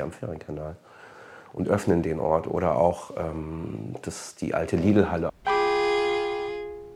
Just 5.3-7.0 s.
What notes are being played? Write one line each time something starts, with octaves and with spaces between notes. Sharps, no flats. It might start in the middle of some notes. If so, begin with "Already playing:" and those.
F4 G#4 G5 B5 D6